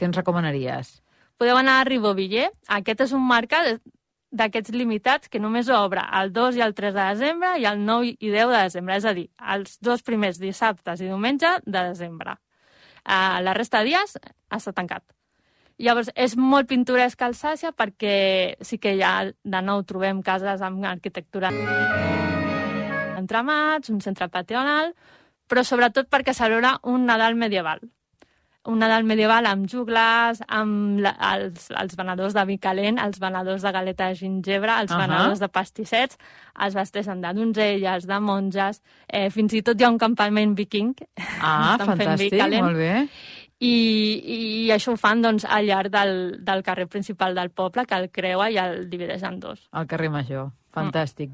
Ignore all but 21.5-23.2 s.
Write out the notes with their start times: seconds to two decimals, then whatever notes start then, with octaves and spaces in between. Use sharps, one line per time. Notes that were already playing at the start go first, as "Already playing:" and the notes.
Already playing: A2 G#3 C#4 G#4
21.66 F#5
21.90 F#2 C#3 E3 A3 D#4 D#5
22.40 D#3 G#3 C#4
22.90 C#5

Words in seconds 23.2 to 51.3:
d'entramats, un centre patronal, però sobretot perquè celebra un Nadal medieval. Un Nadal medieval amb jugles, amb la, els, els venedors de vi calent, els venedors de galeta de gingebre, els uh. -huh. venedors de pastissets, es vesteixen de donzelles, de monges, eh, fins i tot hi ha un campament viking. Ah, fantàstic, calent. molt bé. I, i això ho fan doncs, al llarg del, del carrer principal del poble, que el creua i el divideix en dos. Al carrer Major. Fantàstic.